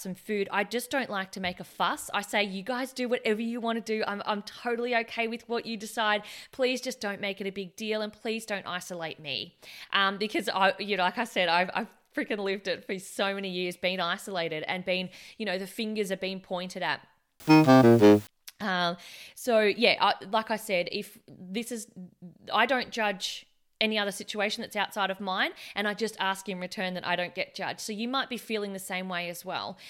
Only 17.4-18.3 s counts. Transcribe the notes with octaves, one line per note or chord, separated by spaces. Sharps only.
D#3
C3
A#2
G#2